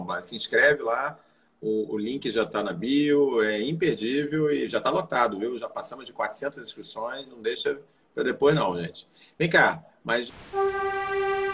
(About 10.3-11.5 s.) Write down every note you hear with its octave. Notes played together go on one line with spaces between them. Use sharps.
G4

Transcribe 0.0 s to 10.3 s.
Mas se inscreve lá. O, o link já está na bio, é imperdível e já está lotado, viu? Já passamos de 400 inscrições. Não deixa para depois, não, gente. Vem cá, mas